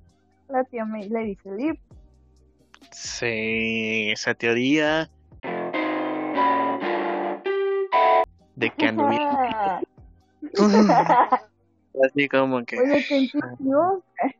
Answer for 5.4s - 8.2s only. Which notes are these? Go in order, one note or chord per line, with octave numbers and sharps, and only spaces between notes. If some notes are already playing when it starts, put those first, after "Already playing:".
C3 F3
C3 D#4 C5
A#2 C#4 F#4 B5
D3 G3 F4 A#4
G4
A4 D#5 E5 F#5 G5 B5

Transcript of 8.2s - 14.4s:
de que anduvieron. así como que. Oye, ¿qué